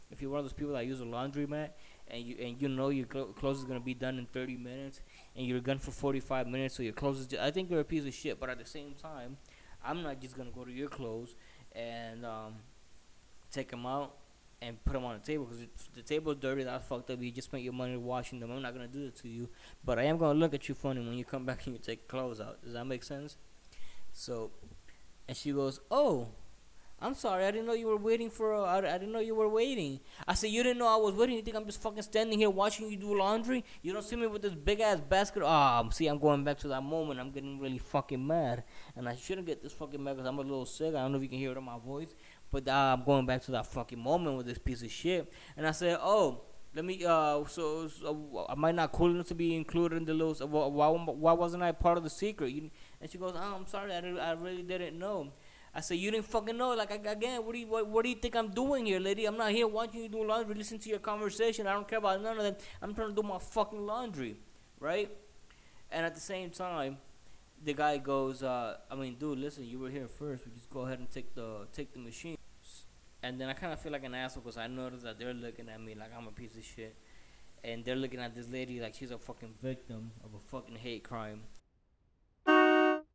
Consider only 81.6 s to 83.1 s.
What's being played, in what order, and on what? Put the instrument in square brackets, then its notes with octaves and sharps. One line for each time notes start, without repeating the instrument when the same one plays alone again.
[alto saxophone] D#4 [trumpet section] F#4